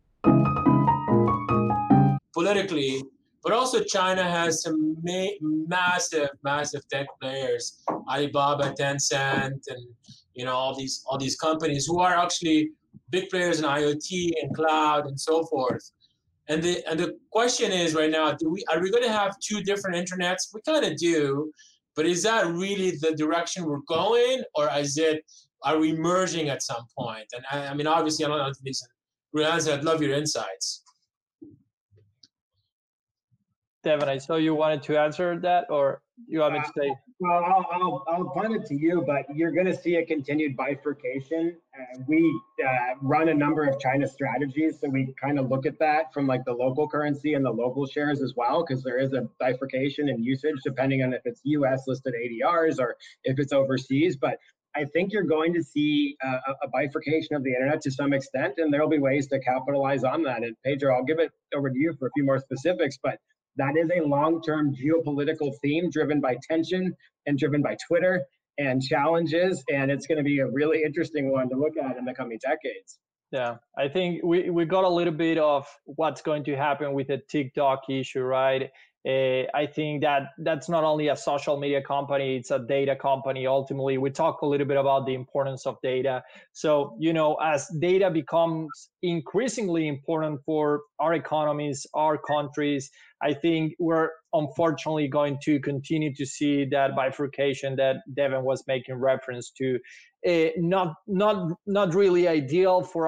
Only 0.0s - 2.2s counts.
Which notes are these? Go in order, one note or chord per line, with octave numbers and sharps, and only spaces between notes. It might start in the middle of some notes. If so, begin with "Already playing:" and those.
C#3 E3 G#3 D#6
D#6
D#6
C#3 E3 G#3 B5
A#5
A#2 G#3 B5
C#6
A#2 G#3 D#6
G#5
C#3 G3 G5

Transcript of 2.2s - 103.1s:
politically, but also China has some ma- massive, massive tech players, Alibaba, Tencent, and you know all these all these companies who are actually big players in IoT and cloud and so forth. And the and the question is right now, do we are we going to have two different internets? We kind of do, but is that really the direction we're going, or is it are we merging at some point? And I, I mean, obviously, I don't know if this real answer. I'd love your insights. Devin, I saw you wanted to answer that, or you want me to say? Well, I'll, I'll, I'll punt it to you, but you're going to see a continued bifurcation. Uh, we uh, run a number of China strategies, so we kind of look at that from like the local currency and the local shares as well, because there is a bifurcation in usage depending on if it's U.S. listed ADRs or if it's overseas. But I think you're going to see uh, a bifurcation of the internet to some extent, and there will be ways to capitalize on that. And Pedro, I'll give it over to you for a few more specifics, but that is a long term geopolitical theme driven by tension and driven by Twitter and challenges. And it's going to be a really interesting one to look at in the coming decades. Yeah, I think we, we got a little bit of what's going to happen with the TikTok issue, right? Uh, I think that that's not only a social media company, it's a data company. Ultimately, we talk a little bit about the importance of data. So, you know, as data becomes increasingly important for our economies, our countries, I think we're unfortunately going to continue to see that bifurcation that Devin was making reference to. Uh, not, not, not really ideal for